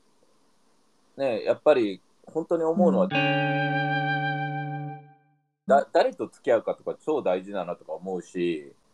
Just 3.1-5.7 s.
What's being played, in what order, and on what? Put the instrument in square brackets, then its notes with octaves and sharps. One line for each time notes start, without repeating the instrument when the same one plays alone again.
[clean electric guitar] D3 C#4 [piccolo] G5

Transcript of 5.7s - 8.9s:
だ誰と付き合うかとか超大事だなとか思うし、